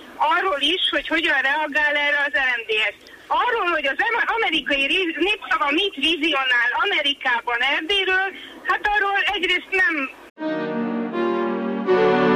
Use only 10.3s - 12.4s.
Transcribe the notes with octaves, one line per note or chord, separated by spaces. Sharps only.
D#3 F#3 A#3 D4 D#4
G3 A#3 C#4 F4
D3 F#3 B3 D4 F#4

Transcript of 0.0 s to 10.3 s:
Arról is, hogy hogyan reagál erre az RMDS. Arról, hogy az amerikai népszava mit vizionál Amerikában Erdélyről, hát arról egyrészt nem